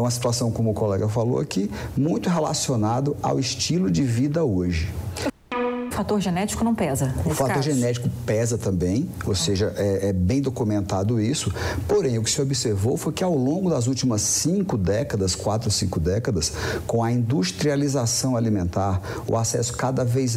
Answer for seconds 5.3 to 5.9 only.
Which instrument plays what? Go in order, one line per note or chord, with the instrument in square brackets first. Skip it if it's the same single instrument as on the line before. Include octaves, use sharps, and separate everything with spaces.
[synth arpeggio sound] B3